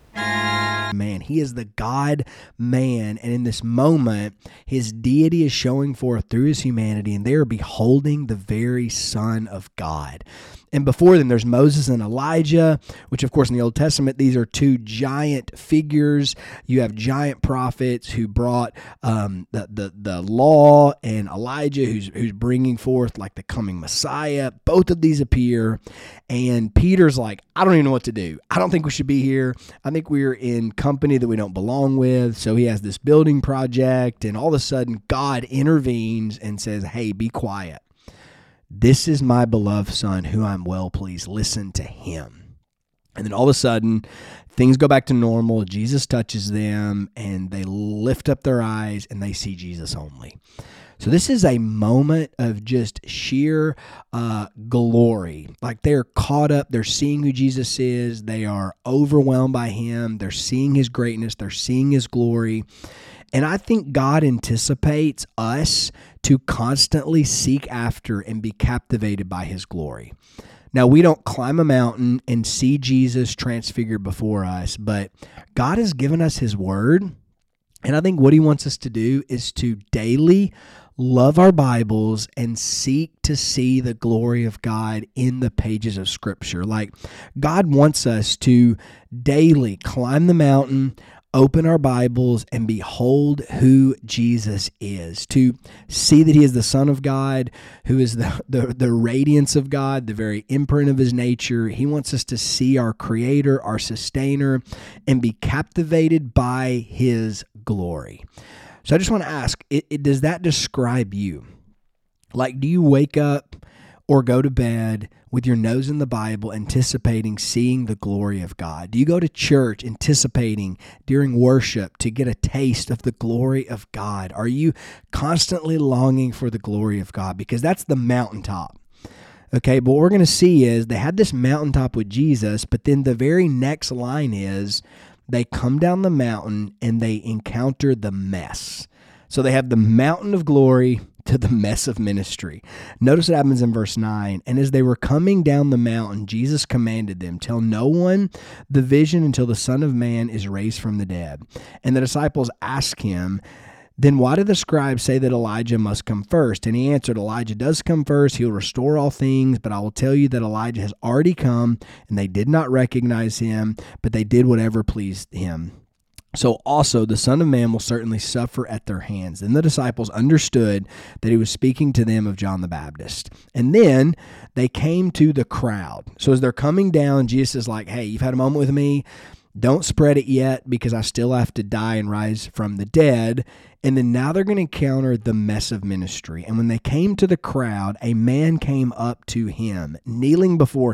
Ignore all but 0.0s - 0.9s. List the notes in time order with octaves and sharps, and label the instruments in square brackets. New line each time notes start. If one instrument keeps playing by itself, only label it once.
[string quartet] G#2 A3 F4 G#5 F6 A#6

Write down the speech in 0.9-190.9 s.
man he is the god man and in this moment his deity is showing forth through his humanity and they are beholding the very son of god and before them, there's Moses and Elijah, which, of course, in the Old Testament, these are two giant figures. You have giant prophets who brought um, the, the, the law, and Elijah, who's, who's bringing forth like the coming Messiah. Both of these appear. And Peter's like, I don't even know what to do. I don't think we should be here. I think we're in company that we don't belong with. So he has this building project, and all of a sudden, God intervenes and says, Hey, be quiet. This is my beloved son who I'm well pleased. Listen to him. And then all of a sudden, things go back to normal. Jesus touches them and they lift up their eyes and they see Jesus only. So this is a moment of just sheer uh, glory. Like they're caught up, they're seeing who Jesus is, they are overwhelmed by him, they're seeing his greatness, they're seeing his glory. And I think God anticipates us to constantly seek after and be captivated by his glory. Now, we don't climb a mountain and see Jesus transfigured before us, but God has given us his word. And I think what he wants us to do is to daily love our Bibles and seek to see the glory of God in the pages of Scripture. Like, God wants us to daily climb the mountain, open our Bibles and behold who Jesus is, to see that he is the Son of God, who is the, the, the radiance of God, the very imprint of his nature. He wants us to see our Creator, our Sustainer, and be captivated by his glory. So I just want to ask it, it, does that describe you? Like, do you wake up or go to bed with your nose in the Bible, anticipating seeing the glory of God? Do you go to church anticipating during worship to get a taste of the glory of God? Are you constantly longing for the glory of God? Because that's the mountaintop. Okay, but what we're going to see is they had this mountaintop with Jesus, but then the very next line is they come down the mountain and they encounter the mess. So they have the mountain of glory to the mess of ministry. Notice what happens in verse 9. And as they were coming down the mountain, Jesus commanded them, Tell no one the vision until the Son of Man is raised from the dead. And the disciples ask him, then why did the scribes say that Elijah must come first? And he answered, Elijah does come first. He'll restore all things. But I will tell you that Elijah has already come, and they did not recognize him, but they did whatever pleased him. So also the Son of Man will certainly suffer at their hands. And the disciples understood that he was speaking to them of John the Baptist. And then they came to the crowd. So as they're coming down, Jesus is like, Hey, you've had a moment with me. Don't spread it yet because I still have to die and rise from the dead. And then now they're going to encounter the mess of ministry. And when they came to the crowd, a man came up to him, kneeling before